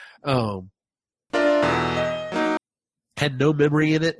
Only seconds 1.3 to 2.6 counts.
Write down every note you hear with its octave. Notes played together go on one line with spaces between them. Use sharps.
D4 F4 A#4 D5 E5
E2 B2 E3 A4
D#5
F#3 A#3 D#4